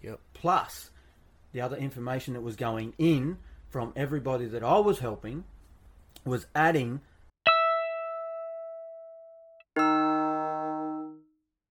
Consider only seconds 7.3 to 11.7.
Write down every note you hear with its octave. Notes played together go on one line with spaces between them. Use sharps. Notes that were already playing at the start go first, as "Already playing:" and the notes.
E5 E6
D#3 D#4 E6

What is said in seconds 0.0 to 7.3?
Yep. Plus the other information that was going in from everybody that I was helping was adding